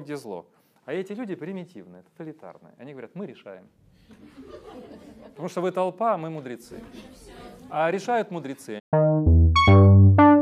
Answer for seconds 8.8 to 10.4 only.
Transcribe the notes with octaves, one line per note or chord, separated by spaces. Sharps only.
D#3
E2
C#6
G2
D4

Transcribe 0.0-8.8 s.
где зло? А эти люди примитивные, тоталитарные. Они говорят, мы решаем. Потому что вы толпа, а мы мудрецы. А решают мудрецы, а